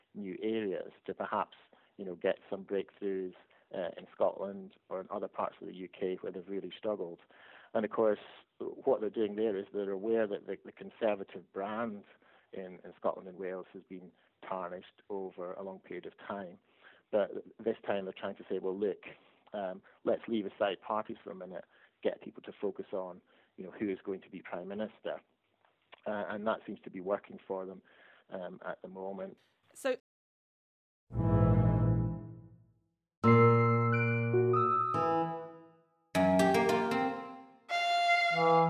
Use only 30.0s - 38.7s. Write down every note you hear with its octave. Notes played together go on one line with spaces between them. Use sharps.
A#1 G#2 E3
A#2 E6 C7
F#6 D7
F#4
D#6 E6
E3
F#2
G4
A#3
F4
C4
F5
E3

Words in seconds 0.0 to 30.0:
new areas, to perhaps you know get some breakthroughs uh, in Scotland or in other parts of the UK where they've really struggled. And of course, what they're doing there is they're aware that the, the Conservative brand in, in Scotland and Wales has been tarnished over a long period of time. But this time they're trying to say, well, look, um, let's leave aside parties for a minute, get people to focus on, you know, who is going to be prime minister, uh, and that seems to be working for them um, at the moment. So,